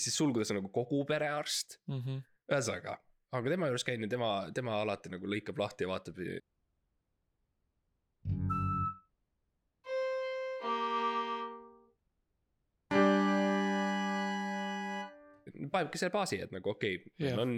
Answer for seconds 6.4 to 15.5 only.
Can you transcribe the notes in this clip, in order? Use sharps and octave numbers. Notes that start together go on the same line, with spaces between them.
G1 F#2
E6
C5
A#3 G4
G3 D4 G4 G#5 B5 F#6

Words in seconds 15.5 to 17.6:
panebki selle baasi, et nagu okei okay, yeah., on